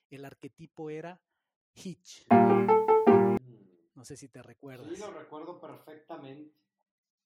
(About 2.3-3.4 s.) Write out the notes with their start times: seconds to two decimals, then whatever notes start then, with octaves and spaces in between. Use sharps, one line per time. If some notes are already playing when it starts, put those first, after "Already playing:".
2.31 A#2 G3 A#3 F4
2.50 G4
2.68 A4
2.88 A4
3.07 A#2 G3 A#3 G4